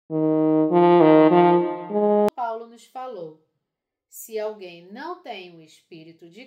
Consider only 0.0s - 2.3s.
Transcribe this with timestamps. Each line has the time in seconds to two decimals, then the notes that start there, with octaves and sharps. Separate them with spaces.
0.11 D#3
0.71 F3
1.01 D#3
1.31 F3
1.91 G#3